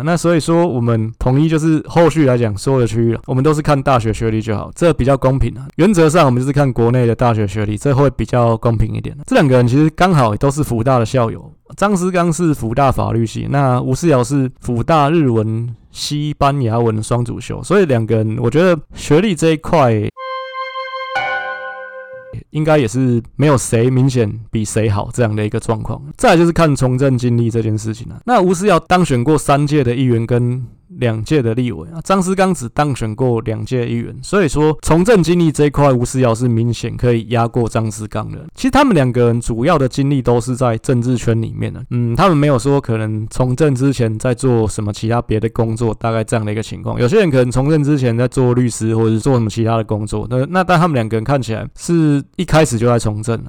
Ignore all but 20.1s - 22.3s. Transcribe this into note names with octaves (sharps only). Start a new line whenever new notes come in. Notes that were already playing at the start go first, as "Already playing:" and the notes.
C5 C6
G3 F#5 G5 F#6